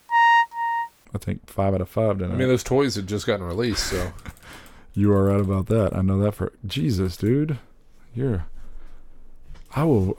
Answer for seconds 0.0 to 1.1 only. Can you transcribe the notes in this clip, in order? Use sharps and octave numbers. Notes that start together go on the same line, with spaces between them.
A#5
A#5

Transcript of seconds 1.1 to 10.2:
I think five out of five. I Didn't mean, those toys had just gotten released, so You are right about that. I know that for Jesus, dude. You're. I will.